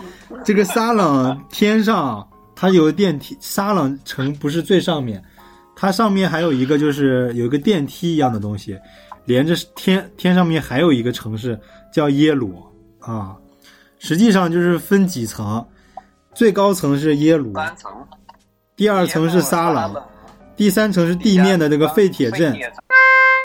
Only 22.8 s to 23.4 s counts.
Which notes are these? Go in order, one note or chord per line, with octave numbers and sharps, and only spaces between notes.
C5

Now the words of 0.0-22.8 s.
这个撒冷天上它有个电梯，撒冷城不是最上面，它上面还有一个就是有一个电梯一样的东西，连着天天上面还有一个城市叫耶鲁啊。实际上就是分几层，最高层是耶鲁，三层，第二层是撒冷，第三层是地面的那个废铁镇。